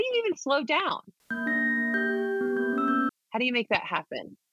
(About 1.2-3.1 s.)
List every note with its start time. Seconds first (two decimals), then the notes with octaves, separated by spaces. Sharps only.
1.31 A#3 G6
1.46 D4 A#6
1.62 A#3
1.77 A#3
1.94 G4 G6
2.09 G4
2.25 G4
2.41 B3
2.56 A#3 G6
2.72 C#4
2.78 E6
2.88 B3 G6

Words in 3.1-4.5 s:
how do you make that happen